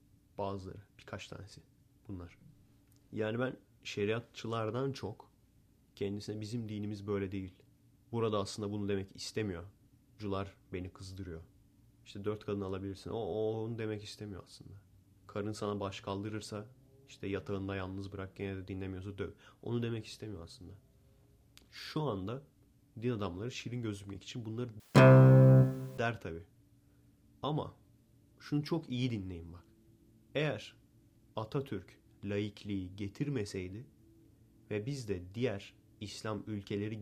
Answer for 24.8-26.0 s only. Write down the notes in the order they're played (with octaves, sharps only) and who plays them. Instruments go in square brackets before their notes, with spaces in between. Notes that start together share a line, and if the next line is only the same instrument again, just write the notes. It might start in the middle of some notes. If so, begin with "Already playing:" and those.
[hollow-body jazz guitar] C2 C3